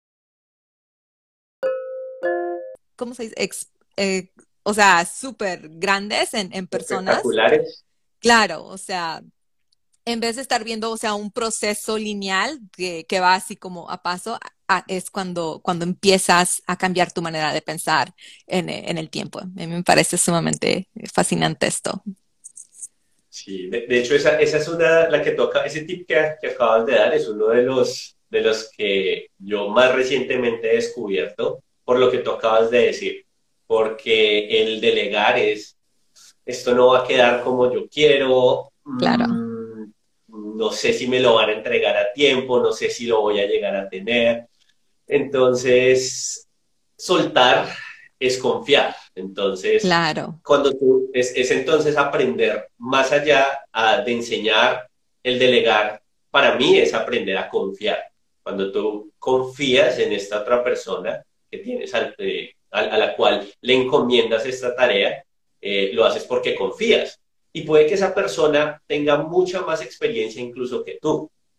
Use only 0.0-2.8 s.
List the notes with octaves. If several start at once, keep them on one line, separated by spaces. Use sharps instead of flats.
A#4 C5
F4 C5 D#5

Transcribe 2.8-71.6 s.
¿cómo se dice? Eh, o sea, súper grandes en, en personas. Espectaculares. Claro, o sea, en vez de estar viendo, o sea, un proceso lineal que, que va así como a paso, es cuando, cuando empiezas a cambiar tu manera de pensar en, en, el tiempo. A mí me parece sumamente fascinante esto. Sí, de, hecho esa, esa, es una, la que toca, ese tip que, que, acabas de dar es uno de los, de los que yo más recientemente he descubierto por lo que tú acabas de decir, porque el delegar es, esto no va a quedar como yo quiero. Claro. Mm, no sé si me lo van a entregar a tiempo, no sé si lo voy a llegar a tener. Entonces, soltar es confiar. Entonces, claro. cuando tú, es, es entonces aprender más allá de enseñar el delegar, para mí es aprender a confiar. Cuando tú confías en esta otra persona que tienes, eh, a, a, la cual le encomiendas esta tarea, eh, lo haces porque confías. Y puede que esa persona tenga mucha más experiencia incluso que tú.